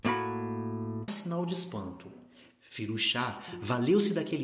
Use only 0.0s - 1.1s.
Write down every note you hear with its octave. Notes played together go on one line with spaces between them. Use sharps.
A2 A#3 F#4 B5